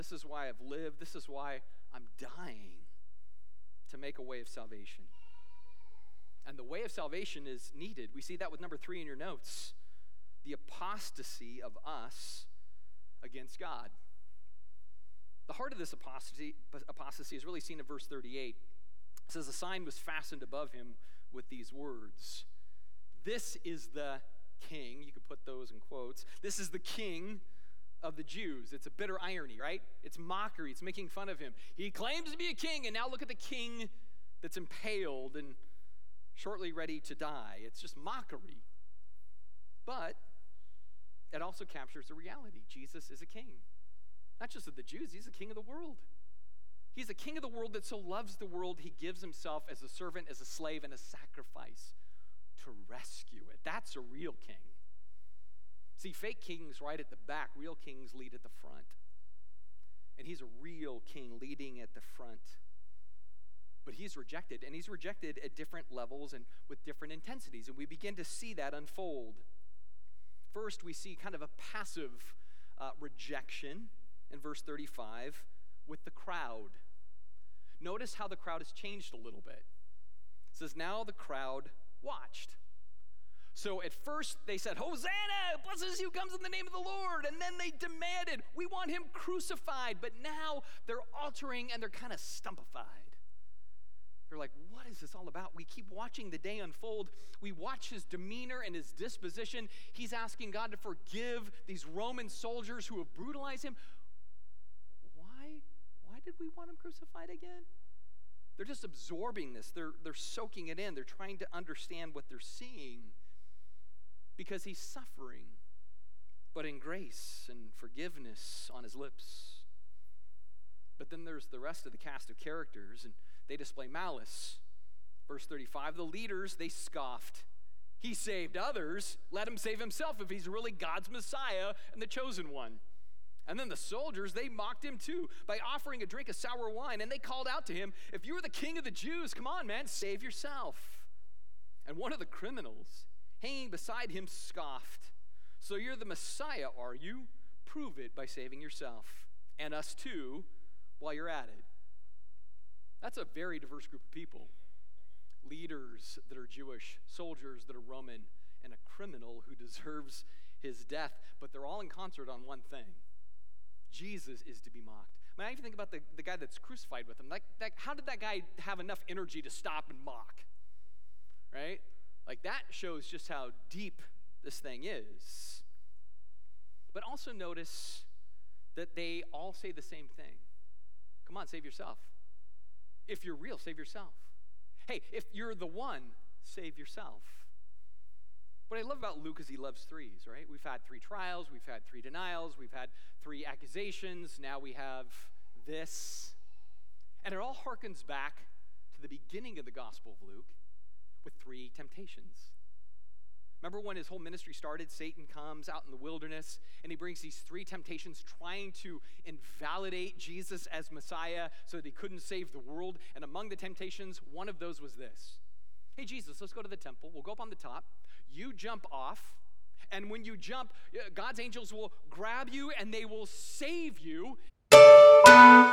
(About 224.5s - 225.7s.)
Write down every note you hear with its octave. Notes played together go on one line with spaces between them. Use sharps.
A4 D5
B3 A4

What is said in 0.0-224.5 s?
This is why I've lived. This is why I'm dying to make a way of salvation. And the way of salvation is needed. We see that with number three in your notes the apostasy of us against God. The heart of this apostasy, apostasy is really seen in verse 38. It says, A sign was fastened above him with these words This is the king. You could put those in quotes. This is the king of the Jews. It's a bitter irony, right? It's mockery. It's making fun of him. He claims to be a king, and now look at the king that's impaled and shortly ready to die. It's just mockery. But it also captures the reality Jesus is a king. Not just of the Jews, he's the king of the world. He's the king of the world that so loves the world, he gives himself as a servant, as a slave, and a sacrifice to rescue it. That's a real king. See, fake kings right at the back, real kings lead at the front. And he's a real king leading at the front. But he's rejected, and he's rejected at different levels and with different intensities. And we begin to see that unfold. First, we see kind of a passive uh, rejection in verse 35 with the crowd. Notice how the crowd has changed a little bit. It says, Now the crowd watched. So at first they said, Hosanna, blesses who comes in the name of the Lord. And then they demanded, We want him crucified. But now they're altering and they're kind of stumpified. They're like, what is this all about? We keep watching the day unfold. We watch his demeanor and his disposition. He's asking God to forgive these Roman soldiers who have brutalized him. Why? Why did we want him crucified again? They're just absorbing this. They're, they're soaking it in. They're trying to understand what they're seeing because he's suffering, but in grace and forgiveness on his lips. But then there's the rest of the cast of characters, and they display malice. Verse 35 the leaders, they scoffed. He saved others. Let him save himself if he's really God's Messiah and the chosen one. And then the soldiers, they mocked him too by offering a drink of sour wine. And they called out to him, If you're the king of the Jews, come on, man, save yourself. And one of the criminals hanging beside him scoffed, So you're the Messiah, are you? Prove it by saving yourself and us too while you're at it. That's a very diverse group of people. leaders that are Jewish, soldiers that are Roman, and a criminal who deserves his death. But they're all in concert on one thing Jesus is to be mocked. I mean, I even think about the, the guy that's crucified with him. Like, that, how did that guy have enough energy to stop and mock? Right? Like, that shows just how deep this thing is. But also notice that they all say the same thing Come on, save yourself. If you're real, save yourself. Hey, if you're the one, save yourself. What I love about Luke is he loves threes, right? We've had three trials, we've had three denials, we've had three accusations, now we have this. And it all harkens back to the beginning of the Gospel of Luke with three temptations. Remember when his whole ministry started? Satan comes out in the wilderness and he brings these three temptations trying to invalidate Jesus as Messiah so that he couldn't save the world. And among the temptations, one of those was this Hey, Jesus, let's go to the temple. We'll go up on the top. You jump off. And when you jump, uh, God's angels will grab you and they will save you.